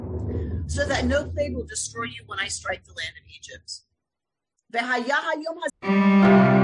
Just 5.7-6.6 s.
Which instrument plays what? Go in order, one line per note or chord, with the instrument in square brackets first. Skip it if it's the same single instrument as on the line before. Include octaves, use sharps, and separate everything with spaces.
[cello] G3 G#3
[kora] C3 F4